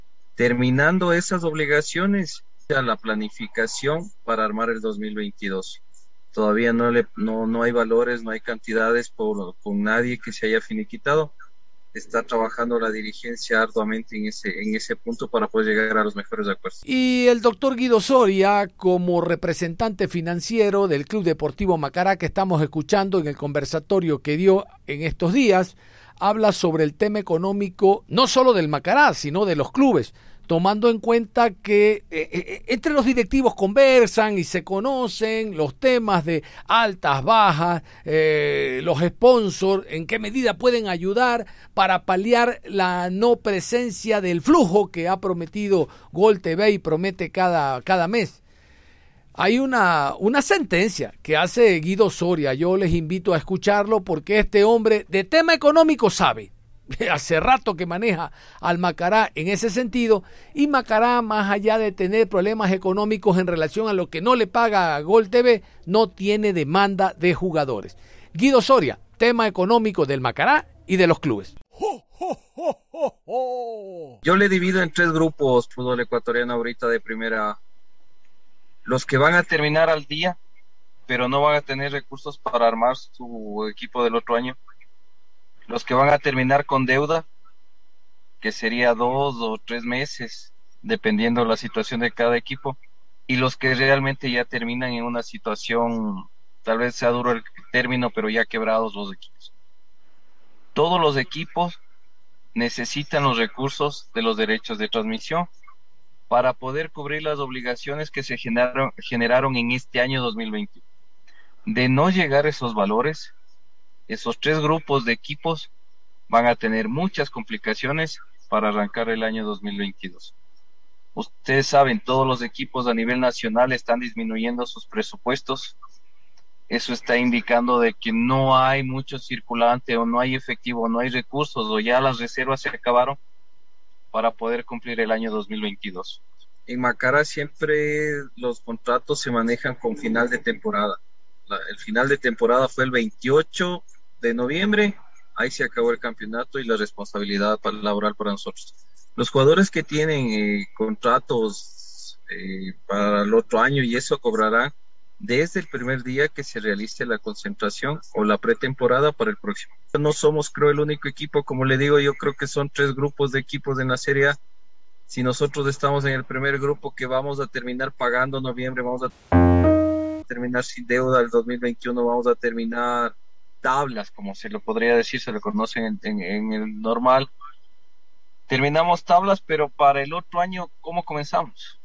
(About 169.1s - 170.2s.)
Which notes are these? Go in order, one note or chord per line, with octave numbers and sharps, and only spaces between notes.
F2
D#4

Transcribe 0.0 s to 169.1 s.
Terminando esas obligaciones, ya la planificación para armar el 2022. Todavía no, le, no, no hay valores, no hay cantidades por, con nadie que se haya finiquitado está trabajando la dirigencia arduamente en ese, en ese punto para poder llegar a los mejores acuerdos. Y el doctor Guido Soria, como representante financiero del Club Deportivo Macará que estamos escuchando en el conversatorio que dio en estos días, habla sobre el tema económico no solo del Macará, sino de los clubes tomando en cuenta que eh, eh, entre los directivos conversan y se conocen los temas de altas, bajas, eh, los sponsors, en qué medida pueden ayudar para paliar la no presencia del flujo que ha prometido Gol TV y promete cada, cada mes. Hay una, una sentencia que hace Guido Soria, yo les invito a escucharlo porque este hombre de tema económico sabe hace rato que maneja al Macará en ese sentido y Macará más allá de tener problemas económicos en relación a lo que no le paga a Gol TV no tiene demanda de jugadores. Guido Soria, tema económico del Macará y de los clubes. Yo le divido en tres grupos fútbol ecuatoriano ahorita de primera. Los que van a terminar al día, pero no van a tener recursos para armar su equipo del otro año los que van a terminar con deuda, que sería dos o tres meses, dependiendo la situación de cada equipo, y los que realmente ya terminan en una situación, tal vez sea duro el término, pero ya quebrados los equipos. Todos los equipos necesitan los recursos de los derechos de transmisión para poder cubrir las obligaciones que se generaron, generaron en este año 2021. De no llegar a esos valores, esos tres grupos de equipos van a tener muchas complicaciones para arrancar el año 2022. Ustedes saben, todos los equipos a nivel nacional están disminuyendo sus presupuestos. Eso está indicando de que no hay mucho circulante o no hay efectivo, no hay recursos o ya las reservas se acabaron para poder cumplir el año 2022. En Macara siempre los contratos se manejan con final de temporada. el final de temporada fue el 28 de noviembre ahí se acabó el campeonato y la responsabilidad laboral para nosotros. Los jugadores que tienen eh, contratos eh, para el otro año y eso cobrará desde el primer día que se realice la concentración o la pretemporada para el próximo. No somos, creo, el único equipo, como le digo, yo creo que son tres grupos de equipos en la Serie. Si nosotros estamos en el primer grupo que vamos a terminar pagando noviembre, vamos a